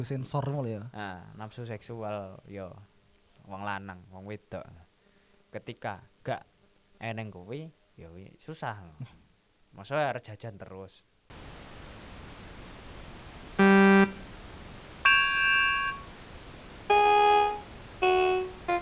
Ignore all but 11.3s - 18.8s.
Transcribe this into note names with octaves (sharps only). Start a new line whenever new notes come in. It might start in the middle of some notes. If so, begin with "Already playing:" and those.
G3
C#6 G6 G#6 D7 E7 F7
G#4
F#4
F4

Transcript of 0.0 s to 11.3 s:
Itu sensor mul ya. Nah, nafsu seksual ya wong lanang, wong wedok. Ketika gak eneng kuwi ya susah. Masa arep jajan terus.